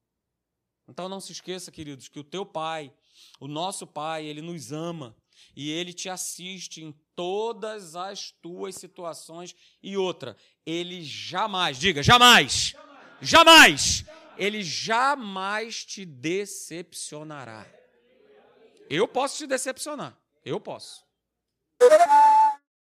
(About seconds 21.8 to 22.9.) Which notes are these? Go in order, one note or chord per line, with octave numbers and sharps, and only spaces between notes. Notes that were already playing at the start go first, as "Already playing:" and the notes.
B4
D#5
F5
A5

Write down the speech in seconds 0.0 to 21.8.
Então não se esqueça, queridos, que o teu pai, o nosso pai, ele nos ama e ele te assiste em todas as tuas situações. E outra, ele jamais, diga, jamais, jamais, jamais ele jamais te decepcionará. Eu posso te decepcionar, eu posso.